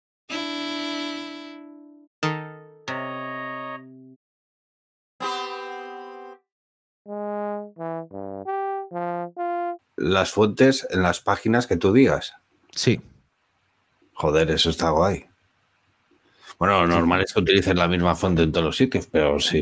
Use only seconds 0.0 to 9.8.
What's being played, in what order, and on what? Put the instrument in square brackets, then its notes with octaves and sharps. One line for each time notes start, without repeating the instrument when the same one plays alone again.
[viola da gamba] D4 E4
[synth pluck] D#3 [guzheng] A4
[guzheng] C3 [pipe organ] C#5 D#5 A#5
[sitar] B3 C4 G4
[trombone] G#3
E3
G2
G4
F3
F4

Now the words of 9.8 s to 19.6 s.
las fuentes en las páginas que tú digas. sí. Joder, eso está guay. Bueno, lo normal es que utilicen la misma fuente en todos los sitios, pero sí,